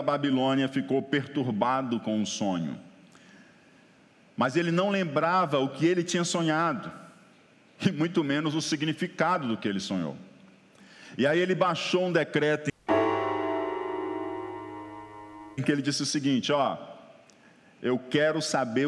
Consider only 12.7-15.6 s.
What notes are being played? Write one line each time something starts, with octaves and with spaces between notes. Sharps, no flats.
G#2 E4 F#4 G4 A4 C#5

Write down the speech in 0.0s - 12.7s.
Babilônia, ficou perturbado com o sonho. Mas ele não lembrava o que ele tinha sonhado, e muito menos o significado do que ele sonhou. E aí ele baixou um decreto